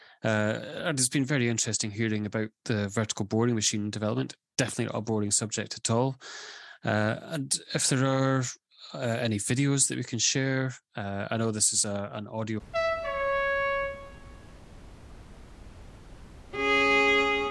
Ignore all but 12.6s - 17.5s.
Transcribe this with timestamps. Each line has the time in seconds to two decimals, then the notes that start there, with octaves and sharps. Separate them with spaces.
12.74 E5
13.04 C#5
16.56 C#4 G#4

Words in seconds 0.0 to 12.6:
Uh, and it's been very interesting hearing about the vertical boring machine development. Definitely not a boring subject at all. Uh, and if there are uh, any videos that we can share, uh, I know this is a, an audio